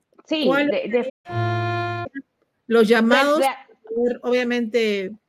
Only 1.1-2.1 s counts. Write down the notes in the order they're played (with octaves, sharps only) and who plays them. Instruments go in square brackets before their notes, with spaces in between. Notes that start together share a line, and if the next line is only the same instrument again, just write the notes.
[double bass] A2 [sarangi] F4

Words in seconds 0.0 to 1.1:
Sí,